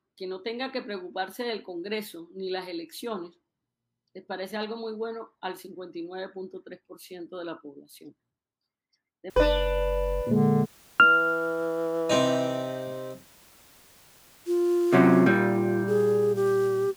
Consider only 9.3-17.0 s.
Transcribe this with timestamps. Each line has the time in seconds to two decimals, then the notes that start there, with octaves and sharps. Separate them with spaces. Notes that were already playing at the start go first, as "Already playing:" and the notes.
9.36 F#1 D4 B4
10.27 A#2 D3 G#3
11.00 E3 F6
12.10 C3 C4 D#4
14.47 F4
14.93 C3 F#3 C#4
15.26 A#2 G3
15.87 G#4
16.36 G4